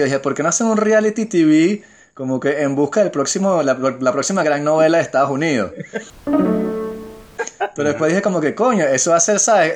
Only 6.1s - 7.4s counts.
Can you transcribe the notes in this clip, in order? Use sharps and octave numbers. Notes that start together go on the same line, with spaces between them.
D4
D#4
F#3
A3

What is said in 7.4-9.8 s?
Pero después dije como que, coño, eso va a ser, ¿sabes?